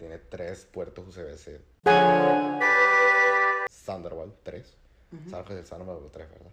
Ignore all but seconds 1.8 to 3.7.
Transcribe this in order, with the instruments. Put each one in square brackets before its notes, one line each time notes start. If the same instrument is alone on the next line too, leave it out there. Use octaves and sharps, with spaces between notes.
[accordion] D3 F3 [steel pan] G#4 F#5 G#5 [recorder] C#5
[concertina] G4 D5 [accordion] B4 [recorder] B6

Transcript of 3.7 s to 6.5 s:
Thunderbolt 3. ¿Sabes qué es el Thunderbolt 3, verdad?